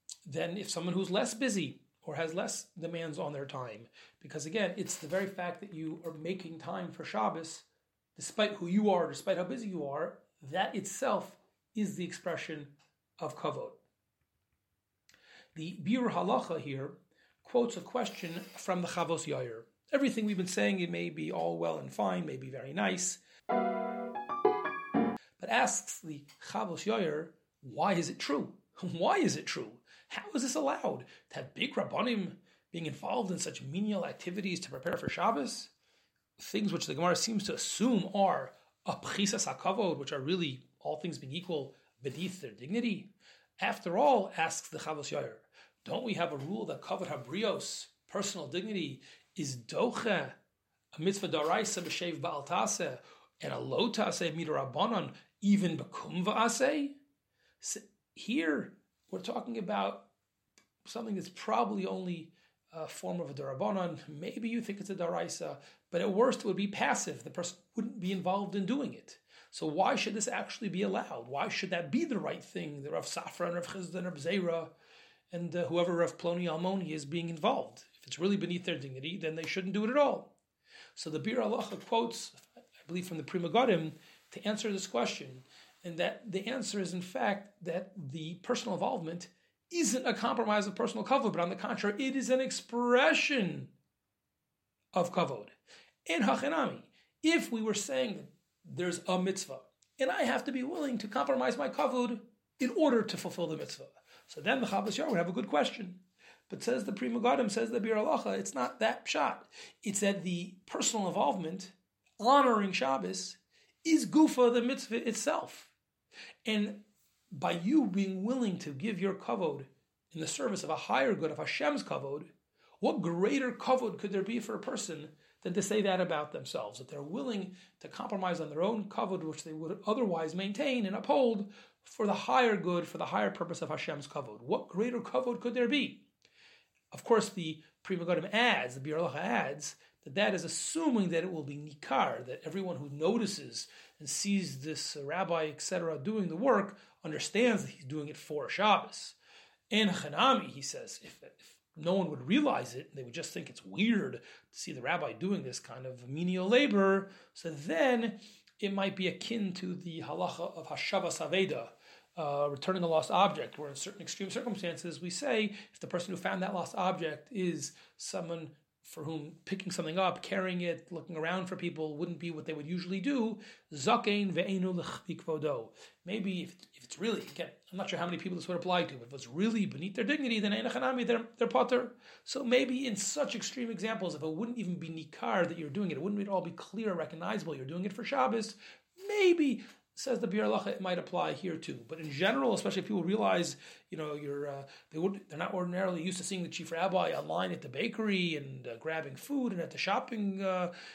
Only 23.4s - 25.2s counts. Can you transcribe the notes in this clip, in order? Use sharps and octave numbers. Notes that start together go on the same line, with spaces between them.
G3 A#3 F#4 B4 E5 F5
G#5
D6
F#4 G#4 B5
C#6 G#6 D7
D2 A2 D3 G3 A#3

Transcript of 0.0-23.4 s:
than if someone who's less busy or has less demands on their time. Because again, it's the very fact that you are making time for Shabbos, despite who you are, despite how busy you are, that itself is the expression of kavod. The Biur Halacha here quotes a question from the Chavos Yair. Everything we've been saying, it may be all well and fine, may be very nice,